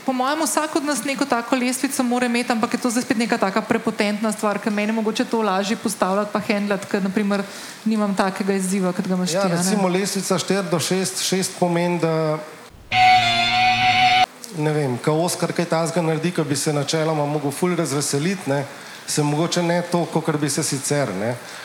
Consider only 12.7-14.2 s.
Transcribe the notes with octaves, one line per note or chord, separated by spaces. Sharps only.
A#2 F#5
F5
F#5
B2
A#2
B2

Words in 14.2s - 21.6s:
ne vem, ko Oskar kaj tazga naredi, ko bi se načeloma mogel ful razveseliti, ne, se mogoče ne to, kot bi se sicer, ne,